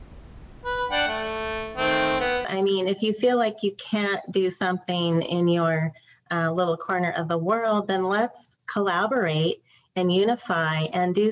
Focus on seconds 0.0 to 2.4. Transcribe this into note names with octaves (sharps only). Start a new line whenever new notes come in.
B4
D4 F#5 G5
A3
D#3 A3 C4
B3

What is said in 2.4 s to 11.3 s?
I mean, if you feel like you can't do something in your uh, little corner of the world, then let's collaborate and unify and do